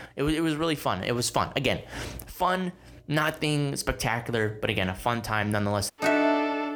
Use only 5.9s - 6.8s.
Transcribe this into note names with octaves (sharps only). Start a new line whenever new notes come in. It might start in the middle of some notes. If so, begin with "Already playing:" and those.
D4 D#4 F#4 A4 E5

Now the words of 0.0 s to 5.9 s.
It was it was really fun. It was fun. Again, fun Nothing spectacular, but again, a fun time nonetheless.